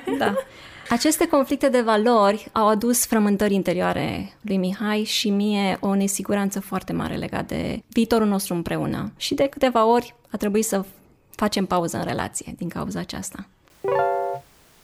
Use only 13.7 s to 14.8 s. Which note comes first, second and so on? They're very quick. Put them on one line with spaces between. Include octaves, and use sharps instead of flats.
G4 B4 C#5 A5 F5